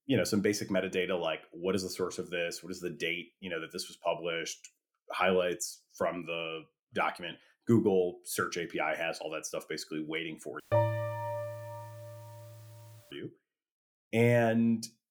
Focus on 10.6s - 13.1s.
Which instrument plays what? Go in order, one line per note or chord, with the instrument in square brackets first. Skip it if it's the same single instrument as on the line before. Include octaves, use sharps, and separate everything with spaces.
[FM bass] A2 [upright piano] D5 A#5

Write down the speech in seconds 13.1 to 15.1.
you. And